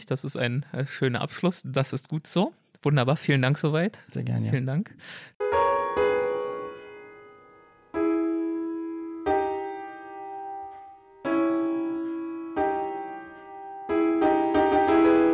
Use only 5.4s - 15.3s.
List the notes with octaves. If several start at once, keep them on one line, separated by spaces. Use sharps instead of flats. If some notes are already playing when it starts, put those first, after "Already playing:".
Already playing: G#4 B4
A#4 C#5
G#4 B4
E4 G#4
D#4 G4
C#4 E4
D#4 G4
E4 G#4
D#4 G4
D#4 G4
D#4 G4
E4 G#4
G#4 B4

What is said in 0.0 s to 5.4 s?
Das ist ein äh, schöner Abschluss. Das ist gut so. Wunderbar. Vielen Dank soweit. Sehr gerne. Ja. Vielen Dank.